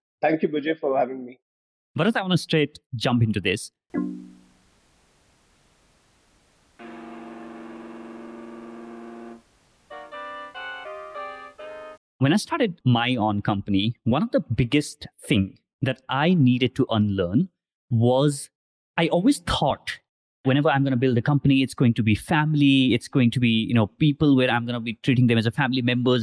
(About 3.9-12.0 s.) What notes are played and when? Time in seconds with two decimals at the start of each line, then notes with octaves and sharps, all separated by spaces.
3.94 F#3 B3 D4 F4
6.80 A#2 E3
9.91 D#3 F#3 A#3 F#4 D5
10.12 C4 D4 B4 D5
10.55 C#3 G4 A4 C5 F#5
10.86 F4 G4 D#5
11.15 C4 G4 G#4 D5
11.59 C3 D#4 G#4 A4 C5 D#5